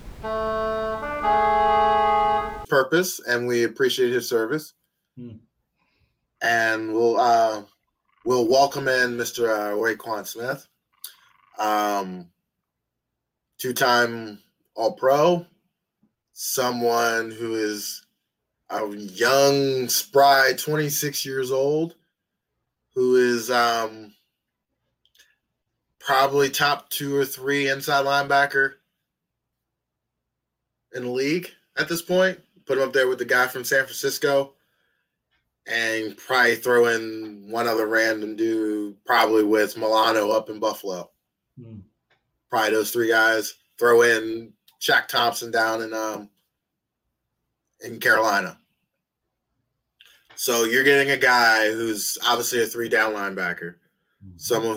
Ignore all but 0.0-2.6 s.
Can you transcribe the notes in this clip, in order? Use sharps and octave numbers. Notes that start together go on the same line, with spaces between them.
A3
D4
A3 G#4